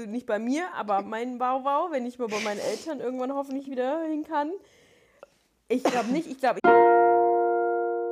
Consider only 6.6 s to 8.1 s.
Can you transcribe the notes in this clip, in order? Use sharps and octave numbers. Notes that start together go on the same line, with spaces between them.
F4 A#4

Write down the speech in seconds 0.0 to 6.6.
nicht bei mir, aber meinen Bauwau, wenn ich mal bei meinen Eltern irgendwann hoffentlich wieder hin kann. Ich glaube nicht. Ich glaube,